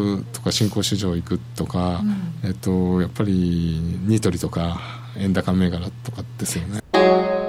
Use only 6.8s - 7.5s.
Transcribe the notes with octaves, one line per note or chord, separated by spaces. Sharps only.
F#3 G#3 G#4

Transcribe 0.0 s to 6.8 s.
ズとか新興市場行くとか、うん、えっと、やっぱりニトリとか円高銘柄とかですよね。